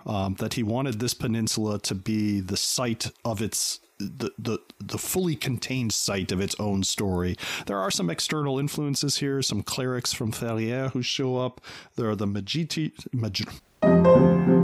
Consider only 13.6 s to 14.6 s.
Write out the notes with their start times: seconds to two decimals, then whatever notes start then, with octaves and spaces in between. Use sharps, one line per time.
13.82 F2 C3 F3 D#5
14.05 C5
14.15 D2 C3 F3
14.47 C3 F3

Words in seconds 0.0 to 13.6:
Um, that he wanted this peninsula to be the site of its the, the the fully contained site of its own story. There are some external influences here, some clerics from Ferrières who show up. There are the Magiti, Mag,